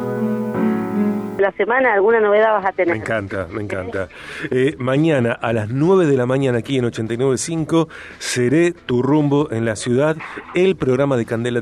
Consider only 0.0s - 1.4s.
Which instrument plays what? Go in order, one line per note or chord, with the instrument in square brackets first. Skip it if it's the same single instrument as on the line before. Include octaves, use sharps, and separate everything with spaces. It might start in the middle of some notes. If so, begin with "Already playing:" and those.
Already playing: [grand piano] B2 G#3 B3
[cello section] A3
[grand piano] A2 F#3 C#4 [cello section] A3
[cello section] G#3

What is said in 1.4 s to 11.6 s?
la semana, alguna novedad vas a tener. Me encanta, me encanta. Eh, mañana a las 9 de la mañana aquí en 89.5, seré tu rumbo en la ciudad, el programa de Candela